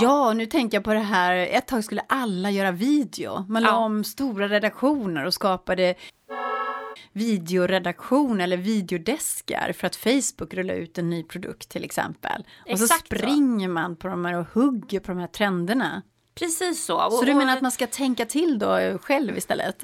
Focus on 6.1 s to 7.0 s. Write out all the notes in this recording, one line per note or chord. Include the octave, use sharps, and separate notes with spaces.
B3 C4 A4 C#5